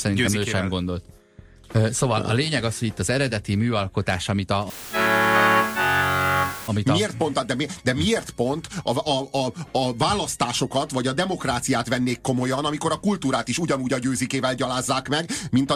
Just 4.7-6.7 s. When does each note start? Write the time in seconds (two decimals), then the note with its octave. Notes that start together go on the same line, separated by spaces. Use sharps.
4.93 A2 F#3 C#4 E5 G#5
5.34 D#5 F#5
5.76 F#2 C#3 F#3 C#4 F#5 A5